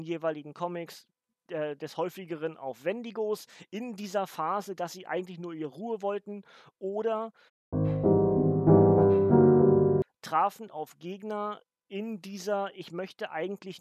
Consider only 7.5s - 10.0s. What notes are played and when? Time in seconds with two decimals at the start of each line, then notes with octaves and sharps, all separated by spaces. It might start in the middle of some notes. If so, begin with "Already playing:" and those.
7.73 G#1
8.04 G#2 E3 G3
8.36 G#1
8.67 G#2 E3 G3
8.98 G2
9.29 D3 F#3 A#3 D#4
9.60 G2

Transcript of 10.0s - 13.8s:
trafen auf Gegner, in dieser, ich möchte eigentlich